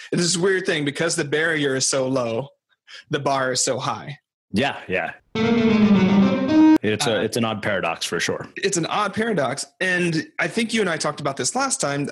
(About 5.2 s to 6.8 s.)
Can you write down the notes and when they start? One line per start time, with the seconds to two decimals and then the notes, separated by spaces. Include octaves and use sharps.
5.36 A3
5.43 A#3
5.57 A3
5.70 G#3
5.82 G3
5.96 F#3
6.09 G3
6.22 C4
6.49 D#4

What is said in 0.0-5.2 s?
this is weird thing because the barrier is so low the bar is so high. Yeah yeah.